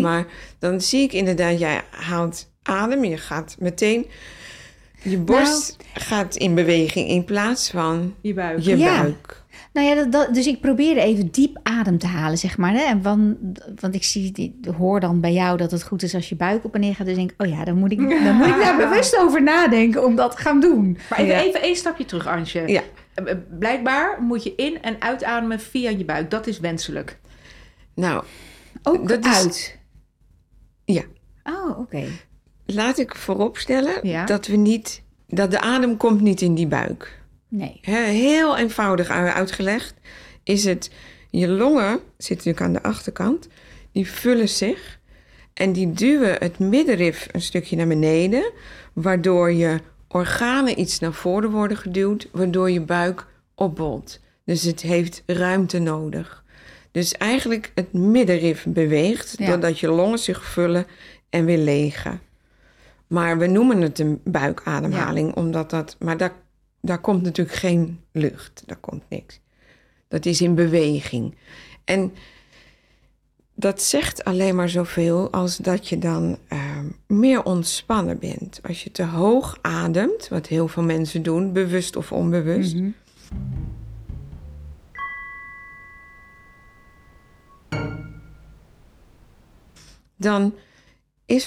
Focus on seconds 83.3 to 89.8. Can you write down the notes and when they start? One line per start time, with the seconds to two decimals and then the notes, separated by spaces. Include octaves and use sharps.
83.31 C3 G3
83.52 E2 D#3
83.64 A1
84.09 C#3
84.32 D2
84.95 C#6 G#6 B6
87.72 A1 D3 D#3 F6 C#7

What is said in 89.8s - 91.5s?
dan is